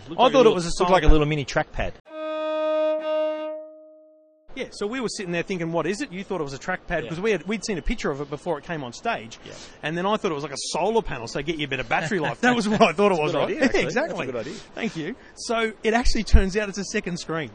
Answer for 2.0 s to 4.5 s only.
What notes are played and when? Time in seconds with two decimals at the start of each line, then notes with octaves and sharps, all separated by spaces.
2.11 D#4
3.00 D#4